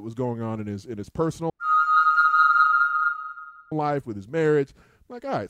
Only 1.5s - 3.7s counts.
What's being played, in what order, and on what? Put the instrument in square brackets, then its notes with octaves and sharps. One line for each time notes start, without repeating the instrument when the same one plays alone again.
[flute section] D#6 F6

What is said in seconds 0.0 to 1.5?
was going on in his in his personal